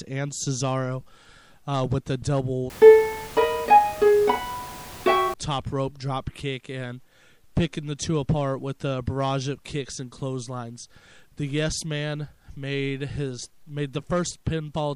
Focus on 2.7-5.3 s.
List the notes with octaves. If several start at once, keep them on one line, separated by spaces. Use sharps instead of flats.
A4
A#4 D#5 B5
D#5 G#5
G#4
F#5 B5
F#4 E5 G5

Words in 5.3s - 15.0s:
top rope drop kick and picking the two apart with the barrage of kicks and clotheslines. The Yes Man made his made the first pinfall